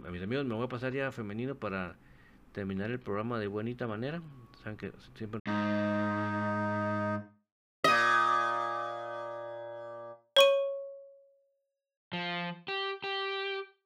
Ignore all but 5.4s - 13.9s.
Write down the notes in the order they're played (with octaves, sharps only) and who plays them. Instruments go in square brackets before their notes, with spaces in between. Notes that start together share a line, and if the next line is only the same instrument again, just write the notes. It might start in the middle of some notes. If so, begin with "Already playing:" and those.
[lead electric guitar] G#2 [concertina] D#4
[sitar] A#2 D#5
[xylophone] C#5 C#6 D#7
[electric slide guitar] F3
G4
G4